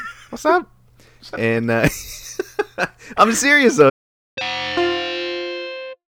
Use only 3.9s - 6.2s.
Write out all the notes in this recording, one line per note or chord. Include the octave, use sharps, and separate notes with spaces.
C5 F#5
F4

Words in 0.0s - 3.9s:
what's up? And uh, I'm serious though.